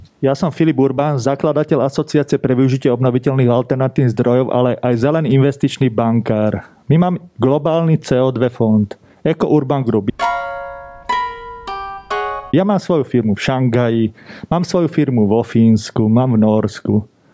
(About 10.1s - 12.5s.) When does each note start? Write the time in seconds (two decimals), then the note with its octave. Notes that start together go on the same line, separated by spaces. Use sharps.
10.19 C#5 F5 A#5 B5
11.09 A#4 B5
11.67 G4
12.10 G#4 C#5 D#5 F#5